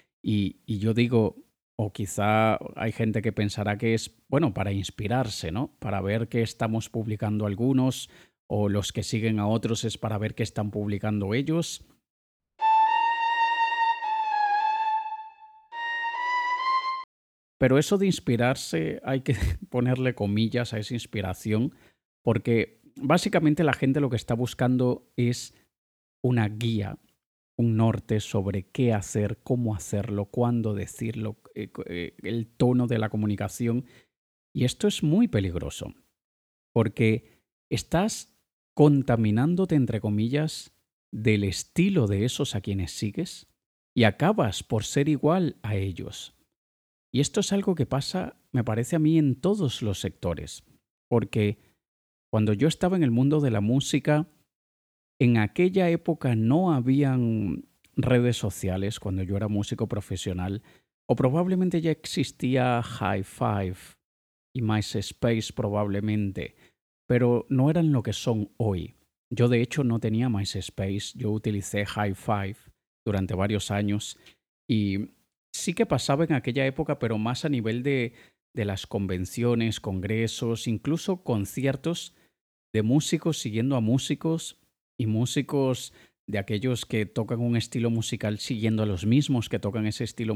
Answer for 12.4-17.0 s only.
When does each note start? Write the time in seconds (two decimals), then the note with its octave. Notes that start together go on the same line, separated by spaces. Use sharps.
12.61 A5
12.89 A#5
14.04 A5
14.32 G#5
14.60 A5
15.75 A#5
16.18 B5
16.61 C6